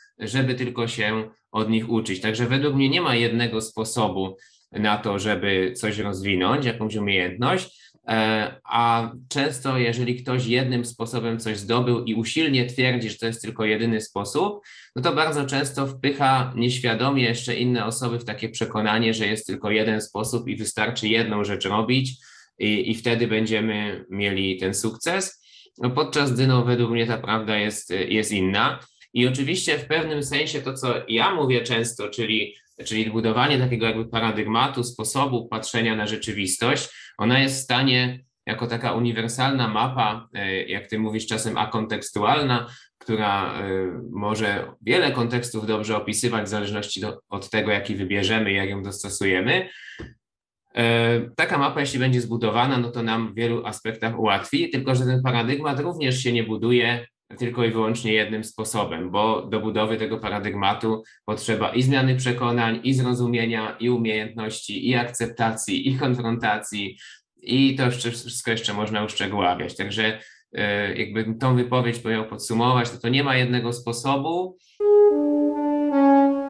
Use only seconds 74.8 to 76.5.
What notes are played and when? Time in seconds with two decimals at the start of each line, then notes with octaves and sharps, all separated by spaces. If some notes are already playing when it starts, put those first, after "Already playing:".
Already playing: G#4
75.10 D4
75.51 D4
75.91 C#4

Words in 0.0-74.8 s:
żeby tylko się od nich uczyć. Także według mnie nie ma jednego sposobu na to, żeby coś rozwinąć, jakąś umiejętność, e, a często, jeżeli ktoś jednym sposobem coś zdobył i usilnie twierdzi, że to jest tylko jedyny sposób, no to bardzo często wpycha nieświadomie jeszcze inne osoby w takie przekonanie, że jest tylko jeden sposób i wystarczy jedną rzecz robić i, i wtedy będziemy mieli ten sukces. No podczas gdy no, według mnie ta prawda jest, jest inna. I oczywiście w pewnym sensie to, co ja mówię często, czyli, czyli budowanie takiego jakby paradygmatu, sposobu patrzenia na rzeczywistość, ona jest w stanie jako taka uniwersalna mapa, e, jak ty mówisz czasem akontekstualna, która e, może wiele kontekstów dobrze opisywać w zależności do, od tego, jaki wybierzemy, jak ją dostosujemy, E, taka mapa, jeśli będzie zbudowana, no to nam w wielu aspektach ułatwi, tylko że ten paradygmat również się nie buduje tylko i wyłącznie jednym sposobem, bo do budowy tego paradygmatu potrzeba i zmiany przekonań, i zrozumienia, i umiejętności, i akceptacji, i konfrontacji, i to wszystko jeszcze można uszczegóławiać. Także e, jakby tą wypowiedź miał podsumować, to to nie ma jednego sposobu,